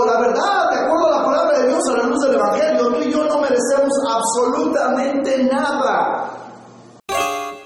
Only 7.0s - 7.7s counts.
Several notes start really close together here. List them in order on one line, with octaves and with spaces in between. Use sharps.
G4 C#5 F5 D4 G#4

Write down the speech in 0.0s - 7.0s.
la verdad, de acuerdo a la palabra de Dios, a la luz del Evangelio, tú y yo no merecemos absolutamente nada.